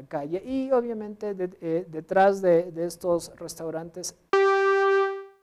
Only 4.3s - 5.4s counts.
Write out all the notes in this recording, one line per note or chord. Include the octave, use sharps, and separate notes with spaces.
G4